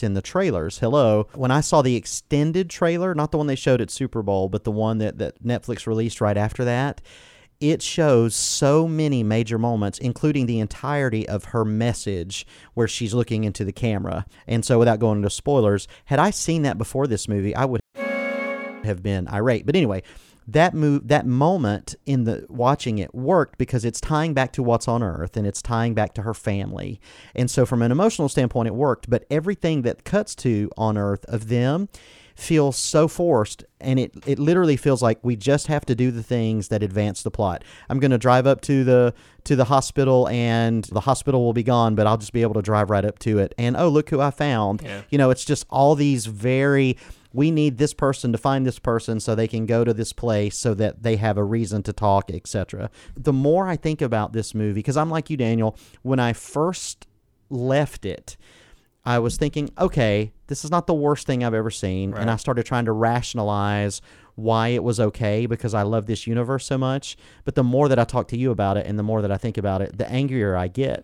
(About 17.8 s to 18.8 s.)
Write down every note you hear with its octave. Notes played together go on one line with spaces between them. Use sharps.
G#3 A#3 C4 C#5